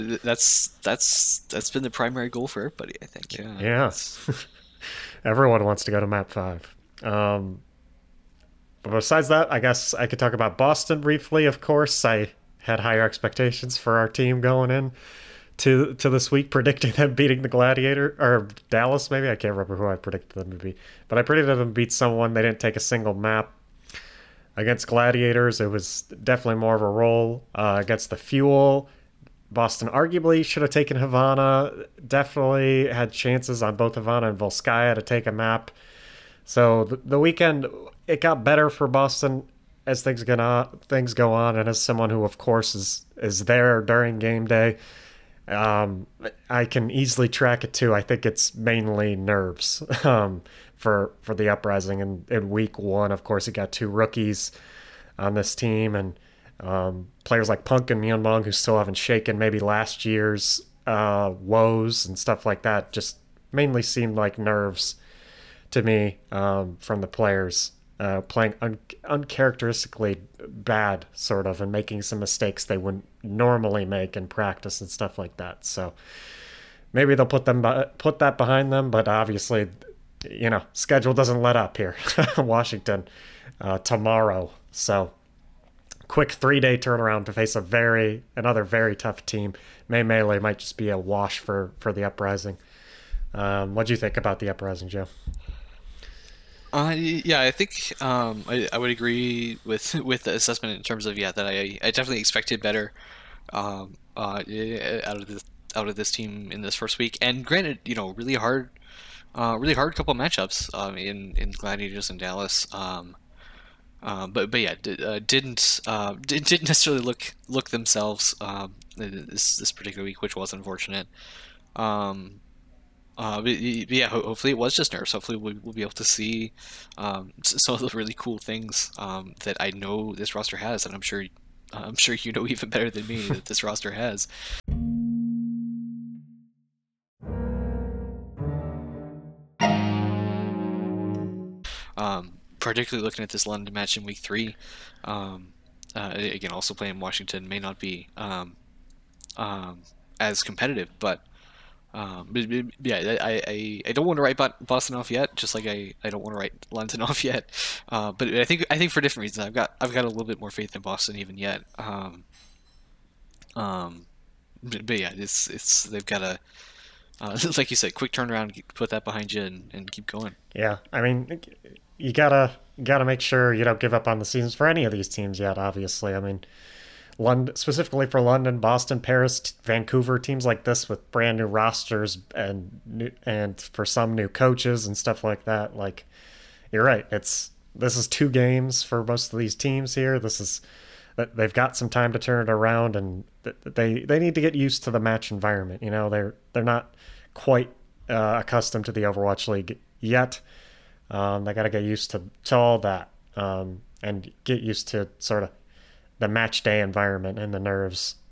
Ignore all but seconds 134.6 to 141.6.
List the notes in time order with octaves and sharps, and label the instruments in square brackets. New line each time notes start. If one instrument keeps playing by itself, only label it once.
[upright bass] D3 A#3
[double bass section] B1 E2 G2 A#3
D#2 D3
[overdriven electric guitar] G#2 [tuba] F#3 [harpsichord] D#5 F5 A#5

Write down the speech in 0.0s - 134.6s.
that's that's that's been the primary goal for everybody. I think. Yeah. Everyone wants to go to map five. Um, but besides that, I guess I could talk about Boston briefly. Of course, I had higher expectations for our team going in to to this week, predicting them beating the Gladiator or Dallas. Maybe I can't remember who I predicted them to be, but I predicted them beat someone. They didn't take a single map against Gladiators. It was definitely more of a roll uh, against the Fuel. Boston arguably should have taken Havana. Definitely had chances on both Havana and Volskaya to take a map. So the, the weekend it got better for Boston as things go on. Things go on, and as someone who, of course, is is there during game day, um, I can easily track it too. I think it's mainly nerves um, for for the uprising. In week one, of course, it got two rookies on this team, and um, players like Punk and Myunbong who still haven't shaken maybe last year's uh, woes and stuff like that. Just mainly seemed like nerves to me um, from the players uh, playing un- uncharacteristically bad, sort of, and making some mistakes they wouldn't normally make in practice and stuff like that. So maybe they'll put them put that behind them, but obviously, you know, schedule doesn't let up here. Washington uh, tomorrow, so quick three day turnaround to face a very another very tough team. May Melee might just be a wash for for the uprising. Um, what do you think about the uprising, Joe? Uh, yeah, I think um, I, I would agree with with the assessment in terms of yeah that I, I definitely expected better um, uh, out of this out of this team in this first week. And granted, you know, really hard, uh, really hard couple matchups um, in in Gladiators and Dallas. Um, uh, but but yeah, uh, didn't uh, didn't necessarily look look themselves um, this this particular week, which was unfortunate. Um, uh, but, yeah, hopefully it was just nerves. Hopefully we'll, we'll be able to see um, some of the really cool things um, that I know this roster has, and I'm sure I'm sure you know even better than me that this roster has.